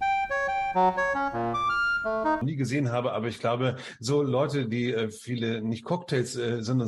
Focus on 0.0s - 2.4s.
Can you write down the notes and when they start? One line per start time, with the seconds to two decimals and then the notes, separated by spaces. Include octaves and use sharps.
0.01 G5
0.30 C#5
0.48 G5
0.75 F#3
0.97 C#5
1.15 C#4
1.33 A#2
1.54 D6
1.69 F6
2.05 A3
2.24 D#4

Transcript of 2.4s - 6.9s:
nie gesehen habe, aber ich glaube, so Leute, die äh, viele, nicht Cocktails, äh, sondern